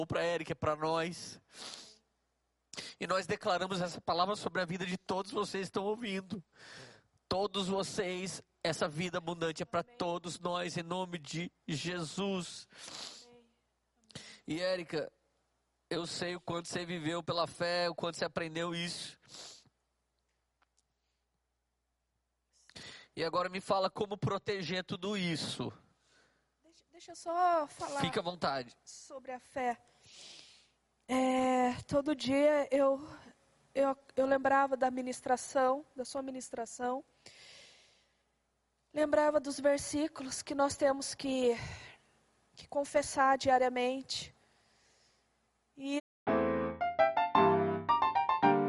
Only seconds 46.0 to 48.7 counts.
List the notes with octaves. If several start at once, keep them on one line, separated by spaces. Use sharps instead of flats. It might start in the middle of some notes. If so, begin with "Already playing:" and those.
E2 E3 A3 C4
F5
E5 G5
F5 A5
G2 E3 G3 A#3 A5 C6
A#5 D6
A5 C6
G5 A#5
A5 C6
D3 G3 A#3 G5 A#5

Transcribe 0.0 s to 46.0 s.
para Eric, é para nós. E nós declaramos essa palavra sobre a vida de todos vocês que estão ouvindo. Todos vocês, essa vida abundante é para todos nós, em nome de Jesus. E Érica, eu sei o quanto você viveu pela fé, o quanto você aprendeu isso. E agora me fala como proteger tudo isso. Deixa, deixa eu só falar. Fica à vontade. Sobre a fé. É, todo dia eu, eu, eu lembrava da ministração, da sua ministração. Lembrava dos versículos que nós temos que, que confessar diariamente. E